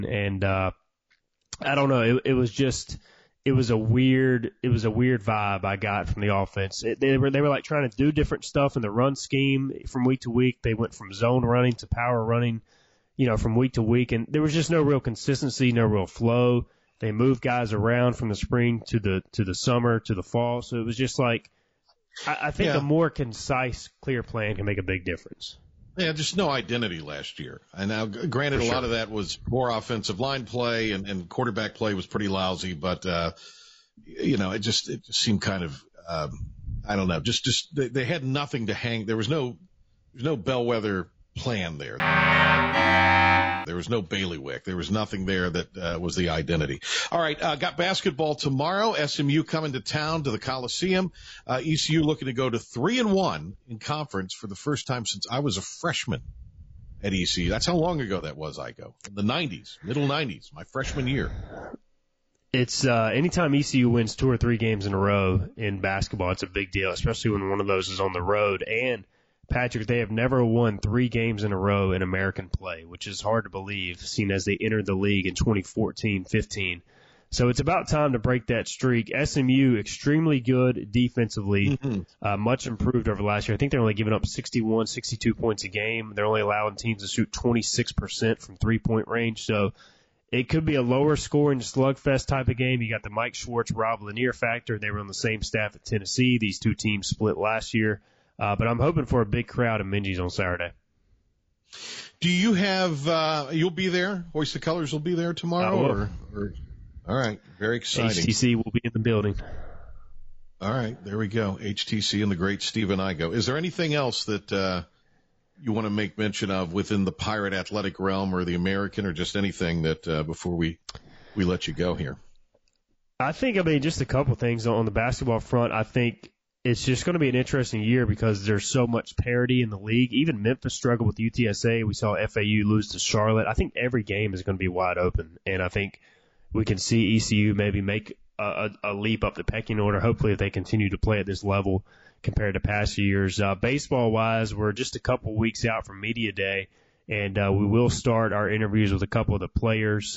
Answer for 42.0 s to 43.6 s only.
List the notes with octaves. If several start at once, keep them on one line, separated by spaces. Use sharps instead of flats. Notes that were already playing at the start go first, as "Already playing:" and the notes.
Already playing: E2 C3 D#3 F#3
D#5
F#2 F#3 C4 E4 E5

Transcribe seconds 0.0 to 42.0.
And, uh, I don't know. It, it was just, it was a weird, it was a weird vibe I got from the offense. It, they were, they were like trying to do different stuff in the run scheme from week to week. They went from zone running to power running, you know, from week to week. And there was just no real consistency, no real flow. They moved guys around from the spring to the to the summer to the fall. So it was just like I, I think yeah. a more concise, clear plan can make a big difference. Yeah, just no identity last year. And now, granted, sure. a lot of that was poor offensive line play and, and quarterback play was pretty lousy, but, uh, you know, it just, it just seemed kind of, um, I don't know, just, just, they, they had nothing to hang. There was no, there was no bellwether plan there.